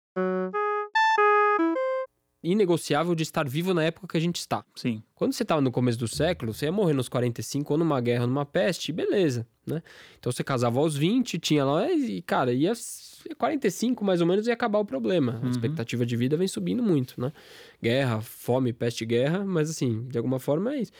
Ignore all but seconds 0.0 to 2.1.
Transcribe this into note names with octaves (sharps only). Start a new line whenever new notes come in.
F#3
G#4
A5
G#4
E4
C5